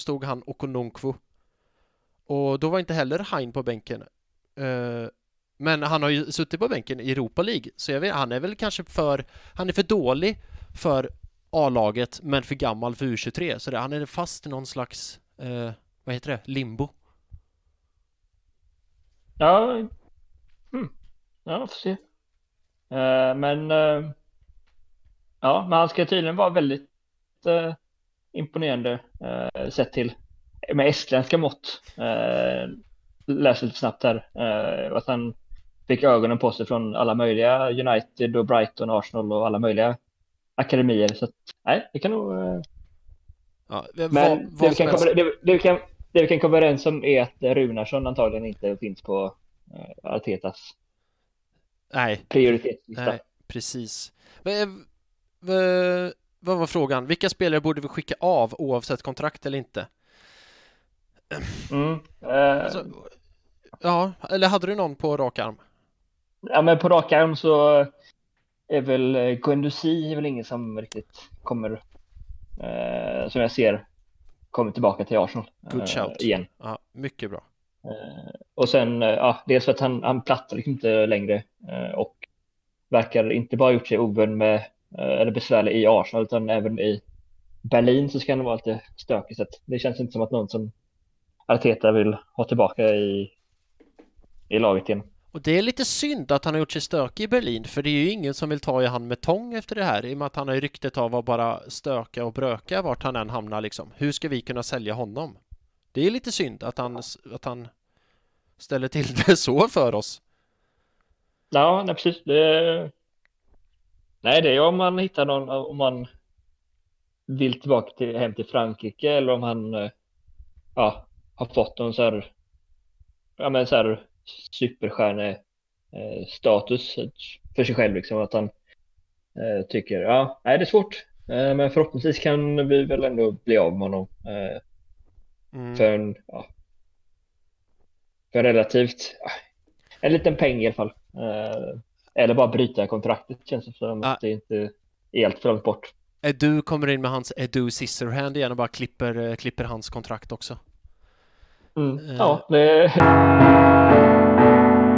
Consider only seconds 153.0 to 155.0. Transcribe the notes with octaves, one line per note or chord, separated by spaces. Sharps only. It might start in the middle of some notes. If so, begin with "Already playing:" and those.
Already playing: F#2 C#3 E3
F#2 C#3 E3
B2 A3 D4
B2 A3 D4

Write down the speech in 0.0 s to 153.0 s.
stod han Okononkwo. Och då var inte heller Hein på bänken. Eh, men han har ju suttit på bänken i Europa League, så jag vet, han är väl kanske för, han är för dålig för A-laget, men för gammal för U23, så det, han är fast i någon slags, eh, vad heter det, limbo. Ja, mm. ja får se. Eh, men eh, ja, men han ska tydligen vara väldigt eh, imponerande eh, sett till med estländska mått. Eh, läste lite snabbt här eh, att han fick ögonen på sig från alla möjliga United och Brighton, Arsenal och alla möjliga akademier. Så att, nej, det kan nog eh, Ja, vad, Men det, vad vi kan komma, det, det, vi kan, det vi kan komma överens om är att Runarsson antagligen inte finns på uh, Artetas Nej, prioritetslista. nej, precis. Men, eh, vad var frågan? Vilka spelare borde vi skicka av oavsett kontrakt eller inte? Mm. Eh, Alltså, ja, eller hade du någon på rak arm? ja, men på rak arm så är väl eh, Guendouzi är väl ingen som riktigt kommer, eh, som jag ser, kommer tillbaka till Arsenal. Good eh, shout. Igen. Ja, mycket bra. Eh, och sen, ja, dels för att han, han plattar liksom inte längre och verkar inte bara gjort sig ovän med, eller besvärlig i Arsenal, utan även i Berlin så ska han vara lite stökig. Så det känns inte som att någon som Arteta vill ha tillbaka i, i laget igen. Och det är lite synd att han har gjort sig stökig i Berlin, för det är ju ingen som vill ta i hand med tång efter det här, i och med att han har ju ryktet av att bara stöka och bröka vart han än hamnar liksom. Hur ska vi kunna sälja honom? Det är lite synd att han, att han ställer till det så för oss. Ja, nej, precis. Det... Nej, det är om man hittar någon, om man vill tillbaka till, hem till Frankrike eller om han eh, ja, har fått någon så här, ja, men så här superstjärne eh, status för sig själv liksom att han eh, tycker ja, nej det är svårt. Eh, men förhoppningsvis kan vi väl ändå bli av med honom Mm. för en, ja, för relativt, en liten peng i alla fall. Eller bara bryta kontraktet känns det som Ah. att det inte är helt för långt bort. Edu kommer in med hans Edu Scissorhand igen och bara klipper, klipper hans kontrakt också. Mm. Eh. Ja, det,